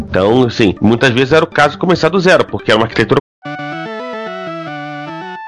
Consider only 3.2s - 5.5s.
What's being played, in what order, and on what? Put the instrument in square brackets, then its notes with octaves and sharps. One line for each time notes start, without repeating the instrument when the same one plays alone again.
[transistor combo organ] D3 D4 [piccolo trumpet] F#5
[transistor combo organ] D3 D4
E3 E4
[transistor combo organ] A3 A4 [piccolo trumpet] E5
[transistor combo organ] B3 B4
A3 A4
F#3 F#4
E3 E4
[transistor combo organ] D3 D4 [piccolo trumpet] F#5
[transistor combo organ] E3 E4 [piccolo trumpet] A5
[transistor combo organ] F#3 F#4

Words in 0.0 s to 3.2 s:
Então, assim, muitas vezes era o caso de começar do zero, porque era uma arquitetura